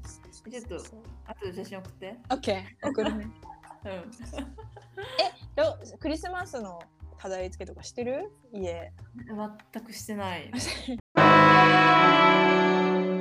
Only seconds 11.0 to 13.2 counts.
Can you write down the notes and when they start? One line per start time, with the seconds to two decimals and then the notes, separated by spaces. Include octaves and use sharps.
11.17 G#1 E4 F#4 B4
12.00 F#3 D4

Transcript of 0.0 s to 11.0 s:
ちょっと後で写真送って。オッケー送るねうん。ロクリスマスの飾り付けとかしてる？家全くしてない。